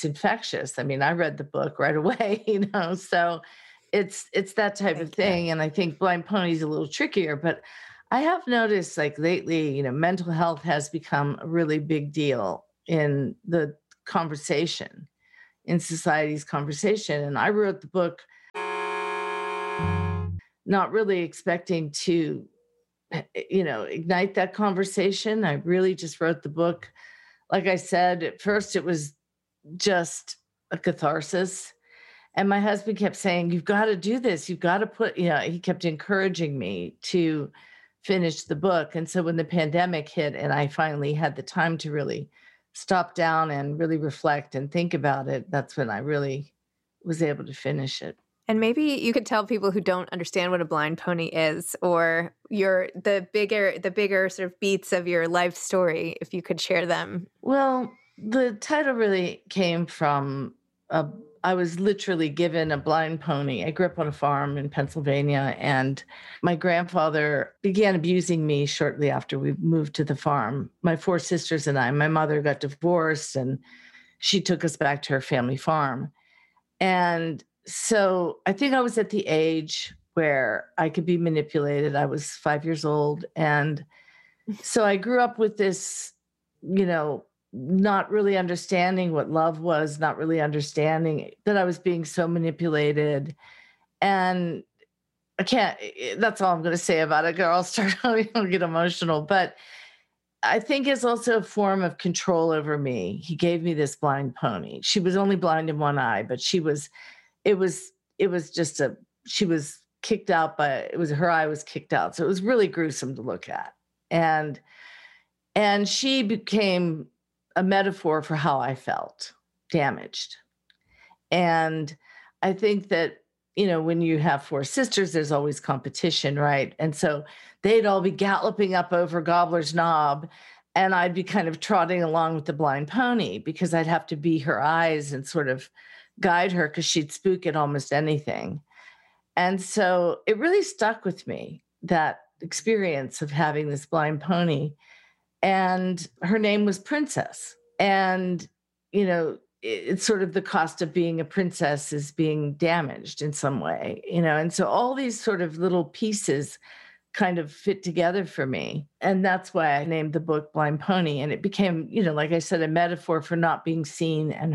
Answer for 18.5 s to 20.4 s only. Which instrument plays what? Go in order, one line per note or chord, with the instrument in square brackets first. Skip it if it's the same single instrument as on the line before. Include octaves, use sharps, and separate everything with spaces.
[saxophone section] F#3 F4 G#4
[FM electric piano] F#2 E3